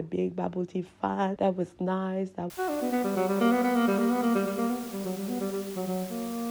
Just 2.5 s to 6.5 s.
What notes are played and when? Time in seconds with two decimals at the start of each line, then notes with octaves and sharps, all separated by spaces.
2.58 F#4
2.69 D4
2.82 B3
2.92 B3
3.04 G3
3.16 F#3
3.28 G3
3.41 A#3
3.51 B3
3.64 B3
3.75 A#3
3.87 G3
3.98 A#3
4.10 B3
4.23 A#3
4.35 G3
4.46 G3
4.58 A#3
4.70 B3
4.93 G3
5.05 F#3
5.17 G3
5.28 B3
5.40 G3
5.52 G3
5.76 F#3
5.87 F#3
6.10 A#3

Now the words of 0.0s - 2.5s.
big bubble tea fan. That was nice. That